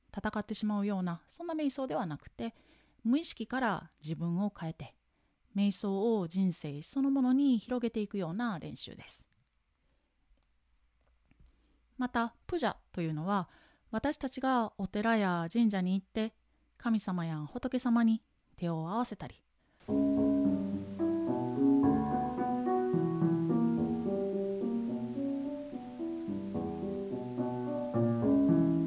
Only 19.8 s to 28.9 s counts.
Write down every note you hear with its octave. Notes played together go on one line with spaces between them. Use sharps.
C#2
C#2
G2
G2
E4
B2
C#3
D2
B3
B3
F#4
E3
E3
A#3
E2
G3
G3
A#3
B2
C#4
D4
B3
E4
G2
E2
G3
B2
B2
D4
A#2
C#2
E3